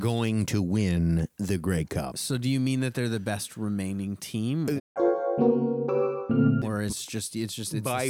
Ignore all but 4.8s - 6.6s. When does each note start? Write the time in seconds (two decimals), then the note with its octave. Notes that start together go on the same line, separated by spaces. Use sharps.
4.96 F4 A4 B4 C#5 F5 G5
5.37 C#3 A#3 B3 F#4 A#4
5.88 G4 B4 C#5 D6 E6
6.29 A#2 D3 A3 C4 F6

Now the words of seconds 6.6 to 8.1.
or it's just it's just it's Uh, by